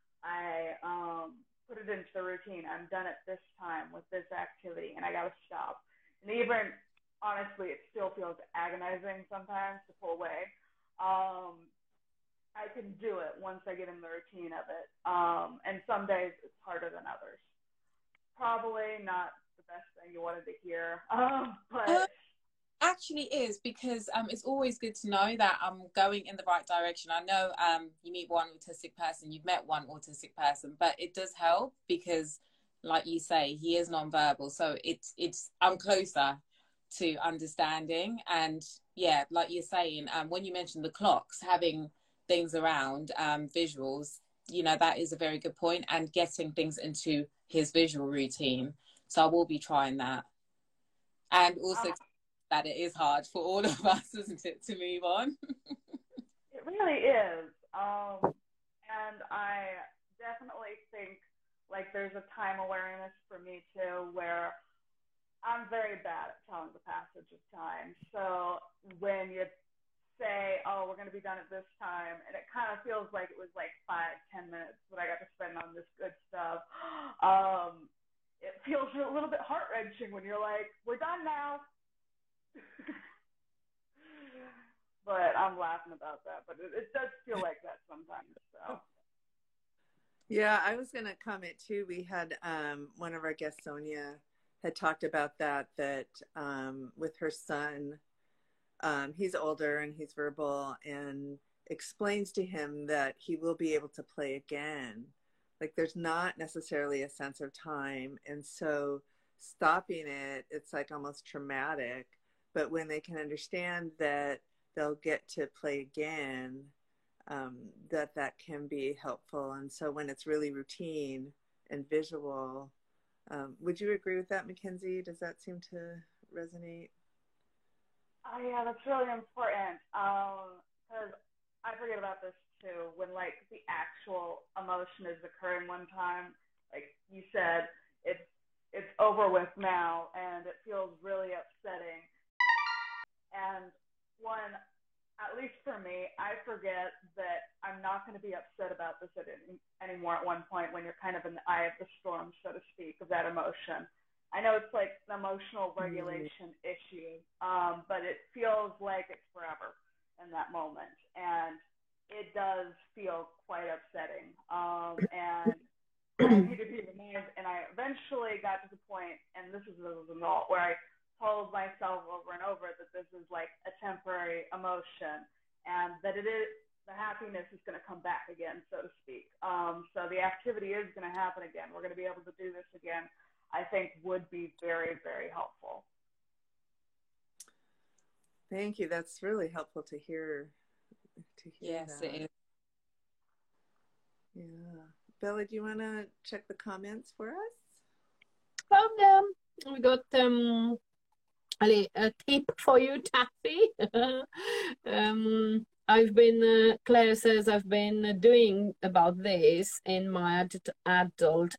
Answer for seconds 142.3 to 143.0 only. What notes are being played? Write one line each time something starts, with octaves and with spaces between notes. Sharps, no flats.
B5
A#5
D6
F6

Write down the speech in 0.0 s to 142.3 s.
I um, put it into the routine. I'm done at this time with this activity, and I got to stop. And even honestly, it still feels agonizing sometimes to pull away. Um, I can do it once I get in the routine of it. Um, and some days it's harder than others. Probably not the best thing you wanted to hear, um, but uh, actually is because um, it's always good to know that I'm going in the right direction. I know um, you meet one autistic person, you've met one autistic person, but it does help because, like you say, he is nonverbal, so it's it's I'm closer to understanding. And yeah, like you're saying, um, when you mentioned the clocks, having things around um, visuals, you know, that is a very good point, and getting things into his visual routine. So I will be trying that. And also that it is hard for all of us, isn't it, to move on? it really is. Um, and I definitely think like there's a time awareness for me too where I'm very bad at telling the passage of time. So when you say, oh, we're going to be done at this time, and it kind of feels like it was like five, ten minutes that I got to spend on this good stuff. Um, it feels a little bit heart wrenching when you're like, we're done now. but I'm laughing about that. But it, it does feel like that sometimes. So. Yeah, I was going to comment too. We had um, one of our guests, Sonia, had talked about that. That um, with her son, um, he's older and he's verbal, and explains to him that he will be able to play again. Like there's not necessarily a sense of time, and so stopping it, it's like almost traumatic. But when they can understand that they'll get to play again um, that that can be helpful. And so when it's really routine and visual, um, would you agree with that, Mackenzie? Does that seem to resonate? Oh yeah, that's really important. Because um, I forget about this too. When like the actual emotion is occurring one time, like you said, it's it's over with now, and it feels really upsetting.